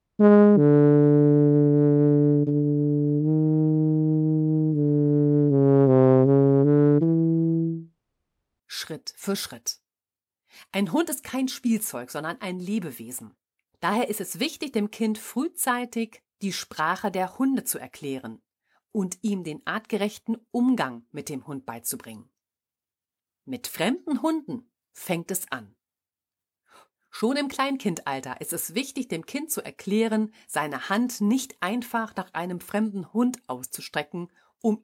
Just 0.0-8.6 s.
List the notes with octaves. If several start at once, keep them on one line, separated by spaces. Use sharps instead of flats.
G#3
D3
D3
D#3
D3
C#3
C3
C#3
D3
E3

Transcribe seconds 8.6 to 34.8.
Schritt für Schritt. Ein Hund ist kein Spielzeug, sondern ein Lebewesen. Daher ist es wichtig, dem Kind frühzeitig die Sprache der Hunde zu erklären und ihm den artgerechten Umgang mit dem Hund beizubringen. Mit fremden Hunden fängt es an. Schon im Kleinkindalter ist es wichtig, dem Kind zu erklären, seine Hand nicht einfach nach einem fremden Hund auszustrecken, um